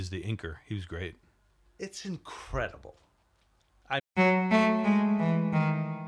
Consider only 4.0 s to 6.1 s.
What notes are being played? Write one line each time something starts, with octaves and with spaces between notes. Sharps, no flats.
F#3
A3
G#3
E3
D#3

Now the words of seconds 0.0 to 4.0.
is the inker. He was great. It's incredible. I